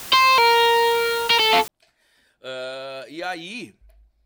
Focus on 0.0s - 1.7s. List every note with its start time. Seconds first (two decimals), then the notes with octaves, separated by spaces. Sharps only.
0.13 C5
0.38 A#4
1.30 A#4
1.39 A4
1.53 F4